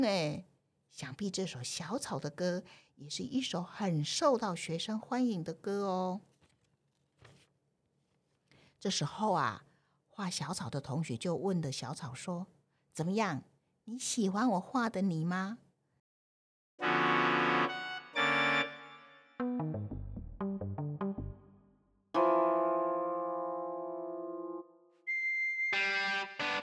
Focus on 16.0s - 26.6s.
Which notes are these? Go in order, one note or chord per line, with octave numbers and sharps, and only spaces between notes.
D3 F3 B3 C#4 F#4
F#5
D3 A#3 C#4 D6 A6
B3
D#3
G#2
G1
D#1
G3
G2
D3
G3
G1
E3 F3
C7
G3
B3 D4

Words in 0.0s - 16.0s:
哎，想必这首小草的歌，也是一首很受到学生欢迎的歌哦。这时候啊。画小草的同学就问的小草说：“怎么样？你喜欢我画的你吗？”